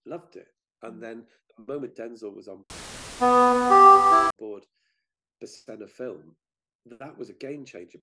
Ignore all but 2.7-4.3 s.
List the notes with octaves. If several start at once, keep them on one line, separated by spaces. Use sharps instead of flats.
B3
G4
E4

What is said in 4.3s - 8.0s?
board the Senna film, that was a game changer